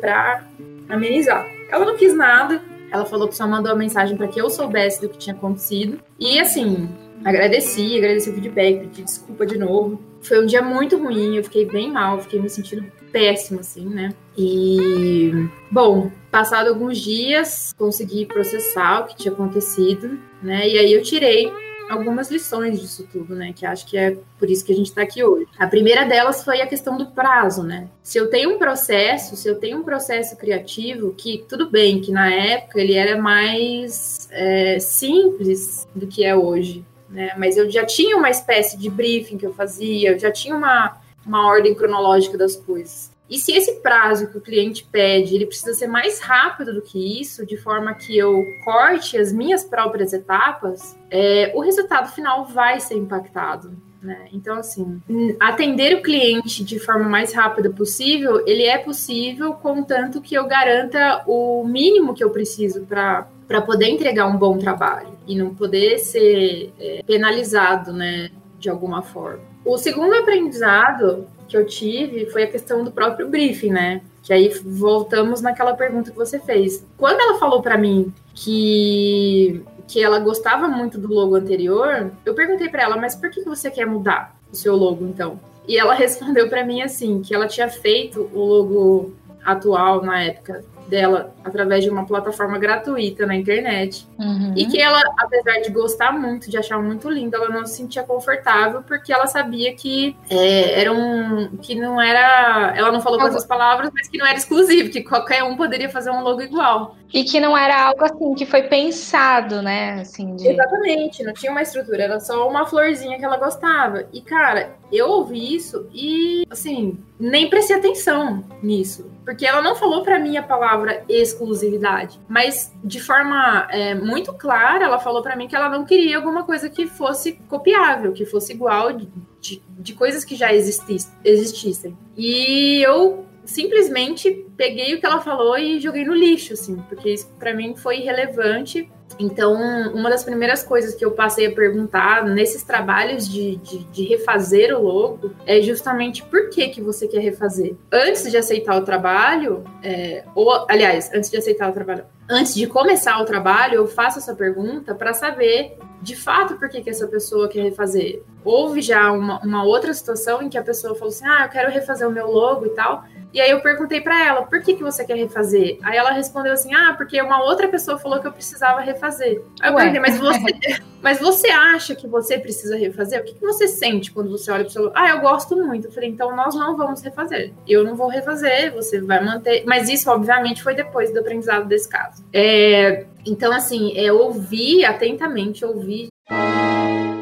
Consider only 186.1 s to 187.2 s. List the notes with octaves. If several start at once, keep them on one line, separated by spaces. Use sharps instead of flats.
A2 G#3 A#3 D#4 G#4 D#5 E5 G#5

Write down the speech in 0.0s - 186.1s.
para amenizar. Ela não quis nada, ela falou que só mandou a mensagem para que eu soubesse do que tinha acontecido. E assim, agradeci, agradeci o feedback, pedi desculpa de novo. Foi um dia muito ruim, eu fiquei bem mal, fiquei me sentindo péssimo, assim, né? E, bom, passado alguns dias, consegui processar o que tinha acontecido, né? E aí eu tirei algumas lições disso tudo, né? Que acho que é por isso que a gente está aqui hoje. A primeira delas foi a questão do prazo, né? Se eu tenho um processo, se eu tenho um processo criativo, que tudo bem, que na época ele era mais é, simples do que é hoje, né? Mas eu já tinha uma espécie de briefing que eu fazia, eu já tinha uma, uma ordem cronológica das coisas. E se esse prazo que o cliente pede, ele precisa ser mais rápido do que isso, de forma que eu corte as minhas próprias etapas, é, o resultado final vai ser impactado. Né? Então, assim, atender o cliente de forma mais rápida possível, ele é possível, contanto que eu garanta o mínimo que eu preciso para para poder entregar um bom trabalho e não poder ser é, penalizado, né, de alguma forma. O segundo aprendizado que eu tive foi a questão do próprio briefing, né? Que aí voltamos naquela pergunta que você fez. Quando ela falou para mim que que ela gostava muito do logo anterior, eu perguntei para ela, mas por que você quer mudar o seu logo então? E ela respondeu para mim assim, que ela tinha feito o logo atual na época dela através de uma plataforma gratuita na internet. Uhum. E que ela, apesar de gostar muito, de achar muito lindo, ela não se sentia confortável porque ela sabia que é, era um. que não era. Ela não falou com essas palavras, mas que não era exclusivo, que qualquer um poderia fazer um logo igual. E que não era algo assim que foi pensado, né? Assim, de... Exatamente, não tinha uma estrutura, era só uma florzinha que ela gostava. E, cara, eu ouvi isso e, assim, nem prestei atenção nisso. Porque ela não falou para mim a palavra exclusividade, mas de forma é, muito clara, ela falou para mim que ela não queria alguma coisa que fosse copiável, que fosse igual de, de, de coisas que já existis, existissem. E eu simplesmente peguei o que ela falou e joguei no lixo, assim, porque isso para mim foi irrelevante. Então, uma das primeiras coisas que eu passei a perguntar nesses trabalhos de, de, de, refazer o logo é justamente por que, que você quer refazer. Antes de aceitar o trabalho, é, ou, aliás, antes de aceitar o trabalho, antes de começar o trabalho, eu faço essa pergunta para saber de fato por que, que essa pessoa quer refazer. Houve já uma, uma outra situação em que a pessoa falou assim: ah, eu quero refazer o meu logo e tal. E aí eu perguntei para ela, por que, que você quer refazer? Aí ela respondeu assim, ah, porque uma outra pessoa falou que eu precisava refazer. Aí eu Ué. perguntei, mas você, mas você acha que você precisa refazer? O que, que você sente quando você olha pro seu... Ah, eu gosto muito. Eu falei, então nós não vamos refazer. Eu não vou refazer, você vai manter... Mas isso, obviamente, foi depois do aprendizado desse caso. É, Então, assim, é ouvir atentamente, ouvir